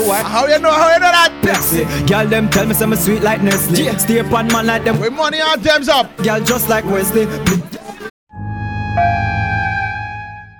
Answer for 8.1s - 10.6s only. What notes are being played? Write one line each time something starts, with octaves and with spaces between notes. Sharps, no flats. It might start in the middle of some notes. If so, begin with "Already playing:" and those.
G#1 E2 A2 G#5
F5 G5